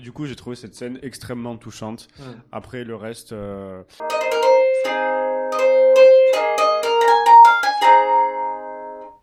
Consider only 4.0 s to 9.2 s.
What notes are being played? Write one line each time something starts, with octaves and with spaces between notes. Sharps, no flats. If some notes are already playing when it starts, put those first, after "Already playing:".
Already playing: A#3 D#4 G#4
D#5
C5
A#4
C5
C4 D#4 G#4
D#5
C5
C5
A#3 D#4 G#4 D#5
D#5
A#4
A#5
G#5
A#5
F5
G#5
C4 D#4 G#4 A#5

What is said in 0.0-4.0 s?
Et du coup, j'ai trouvé cette scène extrêmement touchante. Ouais. Après, le reste, euh...